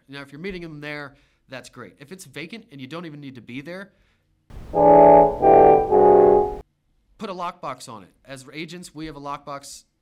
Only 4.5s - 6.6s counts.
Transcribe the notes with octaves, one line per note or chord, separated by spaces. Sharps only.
A2 E3 D4 E4 G#4
B2 D3 E3 A3 G4
G2 C3 F#4 G#4